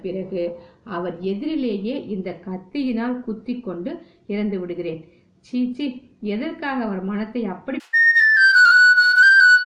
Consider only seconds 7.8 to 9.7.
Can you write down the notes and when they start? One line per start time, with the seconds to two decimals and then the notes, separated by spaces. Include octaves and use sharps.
7.93 A#6
8.15 A#6
8.20 A6
8.37 G6
8.54 F#6
8.65 F6
8.71 F#6
8.97 F#6
9.16 F#6
9.23 G6
9.40 F#6